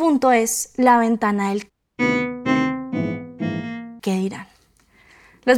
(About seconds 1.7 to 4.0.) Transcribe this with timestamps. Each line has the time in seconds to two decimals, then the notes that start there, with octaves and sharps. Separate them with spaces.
1.99 D2 C3 D#3 B3
2.45 D2 C3 D#3 C4
2.93 A#1 G#2 E3 B3
3.40 A#1 G#2 E3 A#3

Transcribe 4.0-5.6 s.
qué dirán. Les